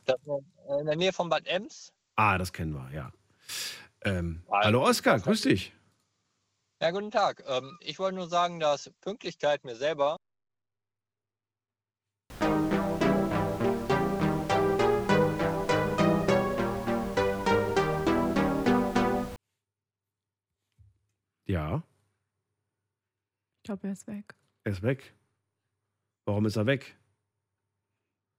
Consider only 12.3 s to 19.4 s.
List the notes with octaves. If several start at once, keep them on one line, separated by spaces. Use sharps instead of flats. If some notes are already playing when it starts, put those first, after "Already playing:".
G#2 D#3 G3 D#4
G2 E3 G3
D#2 C#3 E3 G3 E4
G#2 E3 G3
A#2 G3
E2 C#3 G3 G4
E2 D#3 G3
G#2 E3 G3 G4
A#2 G3 G#4
G#2 D#3 G3 B4
G2 E3 G3
G#2 D#3 G3 B4
G#2 E3 G3 D#5
E2 B2 G3 C#5
A#2 G3
A#2 G3
G2 G3 B4
G#2 G3 A#4
D#2 D#3 G3 G4
E2 B2 G3 E4
D#2 D#3 G3 C#4
A#2 G3 B3
A#2 G3 B3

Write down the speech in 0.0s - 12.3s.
Das ist in der Nähe von Bad Ems. Ah, das kennen wir, ja. Ähm, hallo Oskar, grüß dich. Ja, guten Tag. Ähm, ich wollte nur sagen, dass Pünktlichkeit mir selber